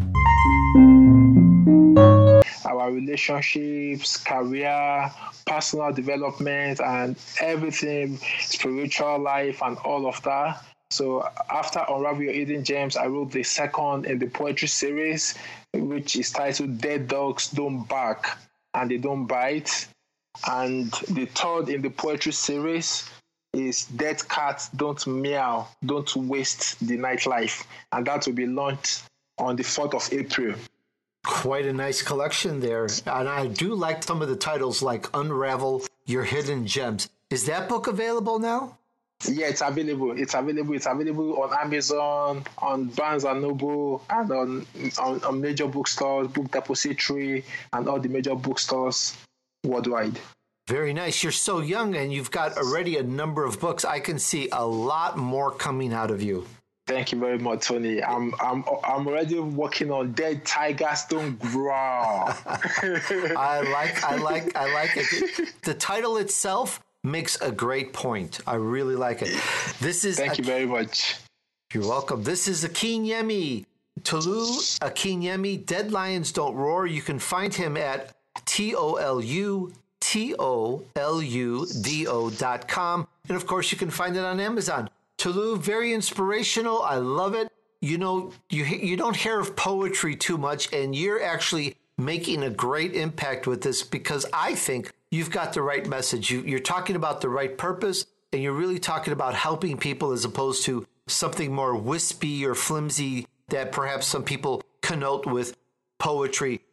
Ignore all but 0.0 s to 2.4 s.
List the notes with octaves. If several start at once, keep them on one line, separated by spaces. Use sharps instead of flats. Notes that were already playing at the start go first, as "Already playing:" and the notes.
Already playing: F#2
C#2 C6
A#5
C6
C#3
C4
A#2
F3
D#4
G#2 C#5
C#5